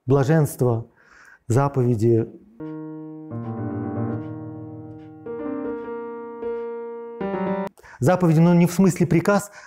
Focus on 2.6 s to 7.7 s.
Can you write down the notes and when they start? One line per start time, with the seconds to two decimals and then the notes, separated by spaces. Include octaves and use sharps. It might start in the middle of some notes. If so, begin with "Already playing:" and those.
Already playing: D#3
3.31 A#2
3.44 A2
3.57 G2
3.70 G2
3.83 A2
3.96 A#2
4.09 D#3
5.26 A#3
5.39 D4
5.45 C4
5.65 A#3
5.84 A#3
6.42 A#3
7.21 G3
7.33 F#3
7.47 G3